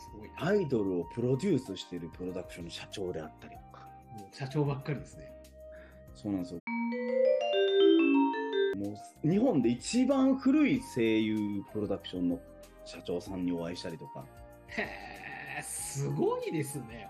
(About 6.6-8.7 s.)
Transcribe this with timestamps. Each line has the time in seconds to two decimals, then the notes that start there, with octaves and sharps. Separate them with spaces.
6.67 A#3
6.92 B4
7.08 C5
7.25 D5
7.41 F5
7.53 G4
7.68 G4
7.80 E4
7.99 C#4
8.14 A#5
8.33 A4
8.53 G4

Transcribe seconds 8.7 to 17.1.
もう、日本で一番古い声優プロダクションの社長さんにお会いしたりとか、へえ、すごいですね。